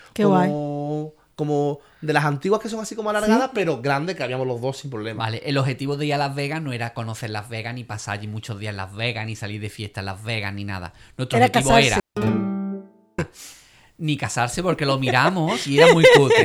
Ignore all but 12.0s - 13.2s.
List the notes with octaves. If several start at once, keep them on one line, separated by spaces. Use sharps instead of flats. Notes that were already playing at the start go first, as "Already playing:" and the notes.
G#3
A2
G3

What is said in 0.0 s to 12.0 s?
Qué como como de las antiguas que son así como alargadas, pero grandes, que habíamos los dos sin problema. Vale, el objetivo de ir a Las Vegas no era conocer Las Vegas, ni pasar allí muchos días en Las Vegas, ni salir de fiesta en Las Vegas, ni nada. Nuestro Era objetivo casarse.